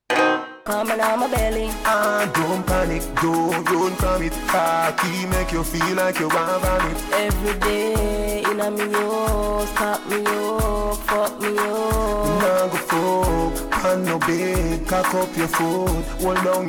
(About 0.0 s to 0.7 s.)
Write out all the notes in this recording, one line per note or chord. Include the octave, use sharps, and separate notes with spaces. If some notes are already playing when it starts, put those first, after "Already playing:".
B2 D#3 C4 C#4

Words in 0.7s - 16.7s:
coming on my belly. Ah, don't panic, don't run from it. Cocky make you feel like you want vomit. Every day in a me house, cock me up, fuck me up. Now go fuck, on no bed, cock up your foot, hold down